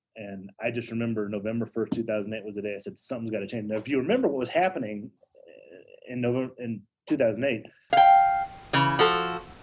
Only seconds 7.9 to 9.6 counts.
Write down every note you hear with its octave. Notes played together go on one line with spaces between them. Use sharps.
F5 G5
C#3 E3
F3 F#4 A4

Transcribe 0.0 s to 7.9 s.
and I just remember November 1st, 2008 was the day I said something's got to change. Now, if you remember what was happening uh, in November in 2008,